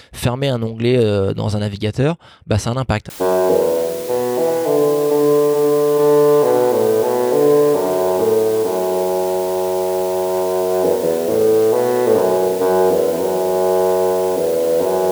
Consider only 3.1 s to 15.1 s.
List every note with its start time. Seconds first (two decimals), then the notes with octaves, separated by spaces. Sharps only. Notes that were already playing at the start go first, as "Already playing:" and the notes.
3.20 F#2
3.49 E2
4.09 B2
4.38 E3
4.66 D3
5.11 D3
5.55 D3
5.99 D3
6.43 B2
6.73 A2
7.03 B2
7.32 D3
7.75 F#2
8.20 A2
8.64 F#2
10.84 E2
11.02 E2
11.28 A2
11.73 B2
12.07 A2
12.16 F#2
12.61 F#2
12.90 E2
13.13 E2
13.19 F#2
14.36 E2
14.80 F#2